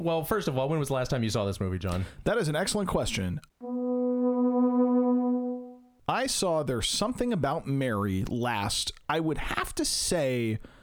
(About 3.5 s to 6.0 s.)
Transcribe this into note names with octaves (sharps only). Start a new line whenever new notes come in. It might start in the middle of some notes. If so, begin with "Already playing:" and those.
B3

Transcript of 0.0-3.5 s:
Well, first of all, when was the last time you saw this movie, John? That is an excellent question.